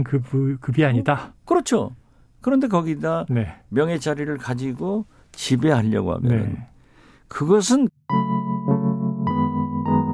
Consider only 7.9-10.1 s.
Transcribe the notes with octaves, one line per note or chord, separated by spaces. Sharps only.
C#3 F#3 A3 B5
C#3 F#3 A3
F#2 D#3 G#3 B3 B5
F#2 D#3 G#3 B3 A#5